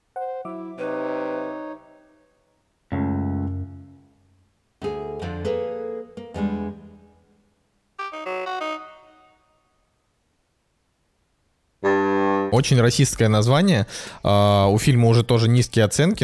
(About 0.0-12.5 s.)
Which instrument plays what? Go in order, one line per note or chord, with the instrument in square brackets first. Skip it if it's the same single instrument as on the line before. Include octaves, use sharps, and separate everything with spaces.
[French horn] C5 [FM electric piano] F#5
[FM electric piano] F#3 E5 D6 [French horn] E4
[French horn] C3 [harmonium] D#4 C#5 [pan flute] B4
[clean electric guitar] C#2 [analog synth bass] F#2 [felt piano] A3 C#4
[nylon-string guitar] D2 G#4
F2 D3 F3 D4 D5
A#3 G#4 A4 B4
A#3
E2 G3 G#3 D4
[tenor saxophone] G4
D#4
F#3
F#4
D#4
[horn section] G2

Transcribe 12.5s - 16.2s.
Очень расистское название. А, у фильма уже тоже низкие оценки,